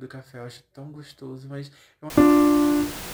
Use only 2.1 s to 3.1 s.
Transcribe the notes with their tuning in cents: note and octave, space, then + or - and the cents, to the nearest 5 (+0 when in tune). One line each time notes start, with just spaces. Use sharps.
D4 +0 F4 +10